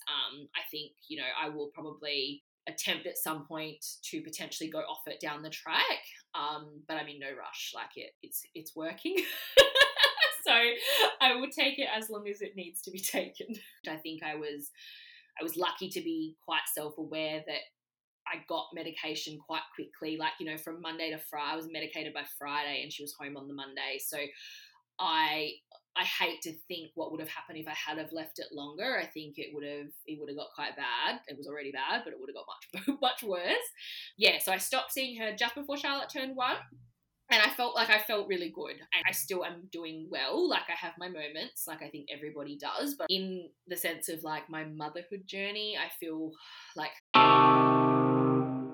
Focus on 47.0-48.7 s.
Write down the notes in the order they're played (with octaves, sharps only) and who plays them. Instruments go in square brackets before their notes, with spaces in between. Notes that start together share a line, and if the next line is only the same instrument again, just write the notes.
[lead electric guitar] C3 D#3 [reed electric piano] A5 C#6 E6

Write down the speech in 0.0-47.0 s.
Um, I think you know I will probably attempt at some point to potentially go off it down the track. Um, but I'm in no rush. Like it, it's it's working. so I will take it as long as it needs to be taken. I think I was I was lucky to be quite self aware that I got medication quite quickly. Like you know, from Monday to Friday, I was medicated by Friday, and she was home on the Monday. So I I hate to think what would have happened if I had have left it longer. I think it would have it would have got quite bad. It was already bad, but it would have got much much worse. Yeah, so I stopped seeing her just before Charlotte turned one and I felt like I felt really good. And I still am doing well. Like I have my moments, like I think everybody does. But in the sense of like my motherhood journey, I feel like